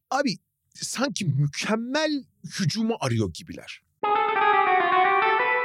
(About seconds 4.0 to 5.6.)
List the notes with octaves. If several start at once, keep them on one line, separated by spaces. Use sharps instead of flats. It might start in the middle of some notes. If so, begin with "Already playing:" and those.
G#4
A4
A4
G4
G#4
G4
F#4
F4
F#4
G4
A4
B4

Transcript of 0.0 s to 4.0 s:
Abi sanki mükemmel hücumu arıyor gibiler.